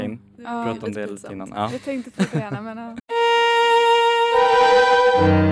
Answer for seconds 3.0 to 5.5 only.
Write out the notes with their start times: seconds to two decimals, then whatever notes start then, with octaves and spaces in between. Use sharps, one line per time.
3.13 A#4
4.32 B4 G5
5.14 F#2 D#3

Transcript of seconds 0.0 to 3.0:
in. Ja. Prata om det lite innan. Ja. Jag tänkte på gärna men